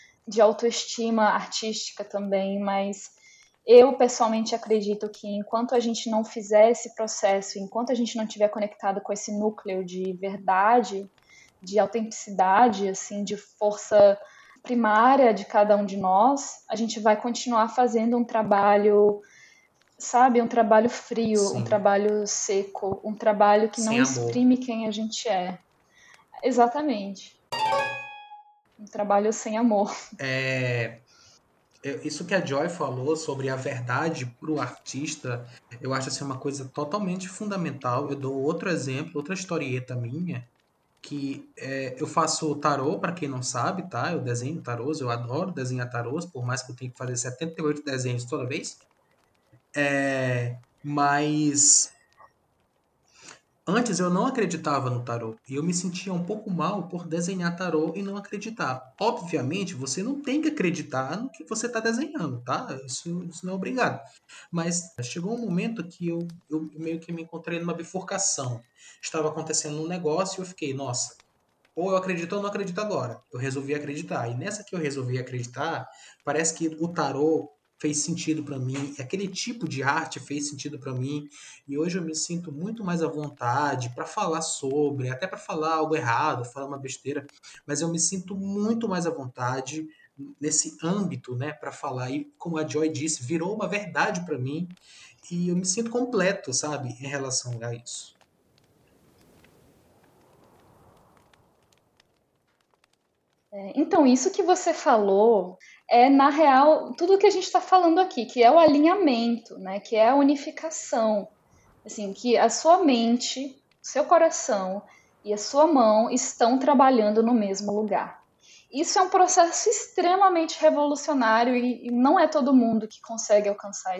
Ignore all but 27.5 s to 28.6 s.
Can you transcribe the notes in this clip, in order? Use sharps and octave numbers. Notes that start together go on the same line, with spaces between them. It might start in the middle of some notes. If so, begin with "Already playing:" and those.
A#5
A5
G5
C#5
G#5